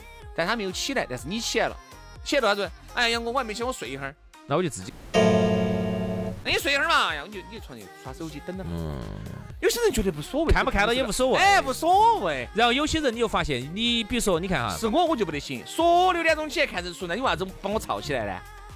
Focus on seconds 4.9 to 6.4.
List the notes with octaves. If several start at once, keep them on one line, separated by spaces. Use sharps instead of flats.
F#2 A2 F3 D#5